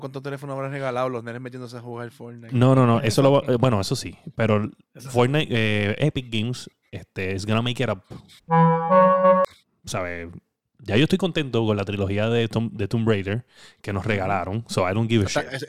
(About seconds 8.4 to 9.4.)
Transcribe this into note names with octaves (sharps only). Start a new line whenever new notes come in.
E3
F#3
F#3